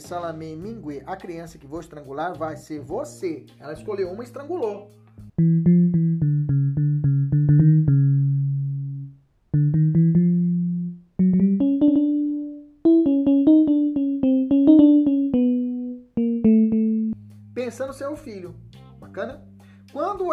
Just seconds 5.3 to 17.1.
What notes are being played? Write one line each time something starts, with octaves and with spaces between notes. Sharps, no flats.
E3
F3
E3
D3
C#3
D3
C#3
D3
D3
D#3
C#3
D3
D#3
E3
F3
F#3
F#3
G3
C#4
D4
C#4
D4
E4
C#4
C#4
D#4
D4
C#4
C4
C#4
D#4
D4
C#4
B3
A#3
A3
A3